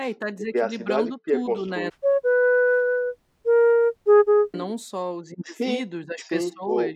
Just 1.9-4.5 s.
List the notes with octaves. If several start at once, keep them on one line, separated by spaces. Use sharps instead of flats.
C#5
B4
A#4
G#4
G#4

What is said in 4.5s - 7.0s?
Não só os indivíduos, sim, as sim, pessoas.